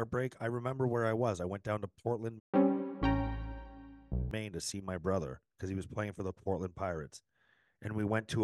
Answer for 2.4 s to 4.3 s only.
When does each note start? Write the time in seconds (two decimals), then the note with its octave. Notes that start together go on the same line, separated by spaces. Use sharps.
2.54 G3 C4 C#4
3.01 A1 C#4 G5 A#5
4.12 B1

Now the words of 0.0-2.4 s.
break, I remember where I was. I went down to Portland,